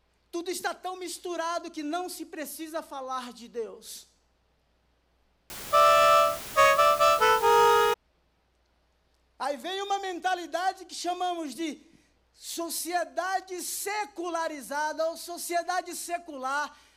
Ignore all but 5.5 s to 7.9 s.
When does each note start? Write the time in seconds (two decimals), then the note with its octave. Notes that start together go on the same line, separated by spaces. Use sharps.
5.74 D5 E5
6.57 C#5 D#5
6.78 D5 E5
7.00 D5 E5
7.21 A4 B4
7.41 G#4 A#4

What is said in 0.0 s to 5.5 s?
tudo está tão misturado que não se precisa falar de Deus.